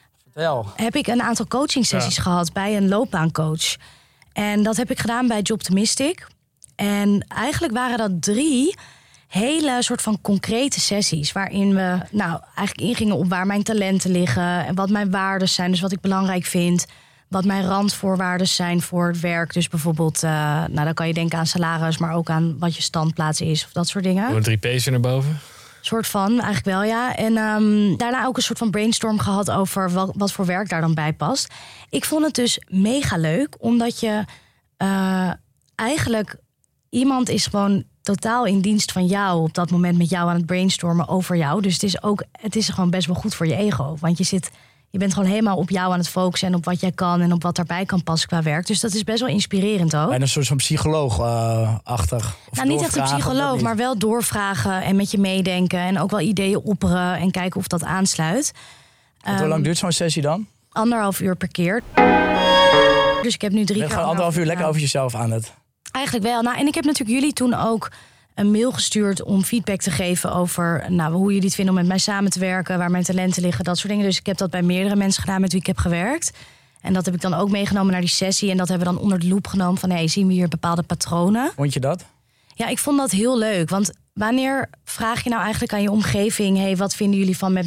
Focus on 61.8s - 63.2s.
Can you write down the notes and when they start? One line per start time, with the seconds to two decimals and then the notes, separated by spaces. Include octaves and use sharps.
61.97 F#2 B3 D#4 G#4
62.37 C#5 A#5 G#6
62.73 D3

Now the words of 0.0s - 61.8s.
vertel. heb ik een aantal coaching sessies gehad bij een loopbaancoach. En dat heb ik gedaan bij Jobtimistic. En eigenlijk waren dat drie hele soort van concrete sessies. Waarin we nou eigenlijk ingingen op waar mijn talenten liggen. En wat mijn waarden zijn. Dus wat ik belangrijk vind. Wat mijn randvoorwaarden zijn voor het werk. Dus bijvoorbeeld, eh, nou dan kan je denken aan salaris. Maar ook aan wat je standplaats is. Of dat soort dingen Gewoon drie P's naar boven. soort van, eigenlijk wel ja. En ehm, daarna ook een soort van brainstorm gehad over wat, wat voor werk daar dan bij past. Ik vond het dus mega leuk, omdat je eh, eigenlijk iemand is gewoon totaal in dienst van jou op dat moment met jou aan het brainstormen over jou. Dus het is ook, het is gewoon best wel goed voor je ego, want je zit. Je bent gewoon helemaal op jou aan het focussen en op wat jij kan en op wat daarbij kan passen qua werk. Dus dat is best wel inspirerend ook. Bijna een soort van psycholoog-achtig. Nou, niet echt een psycholoog, maar wel doorvragen en met je meedenken. En ook wel ideeën opperen en kijken of dat aansluit. hoe Ehm, lang duurt zo'n sessie dan? Anderhalf uur per keer.